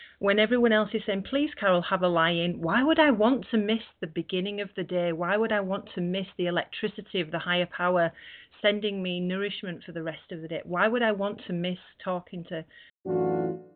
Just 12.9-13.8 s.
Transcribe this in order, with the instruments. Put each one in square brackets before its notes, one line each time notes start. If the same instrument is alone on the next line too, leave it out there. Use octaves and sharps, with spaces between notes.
[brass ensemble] F#2 A2 E3 D4 F4 F#4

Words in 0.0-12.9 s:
when everyone else is saying, please, Carol, have a lie in, why would I want to miss the beginning of the day? Why would I want to miss the electricity of the higher power sending me nourishment for the rest of the day? Why would I want to miss talking to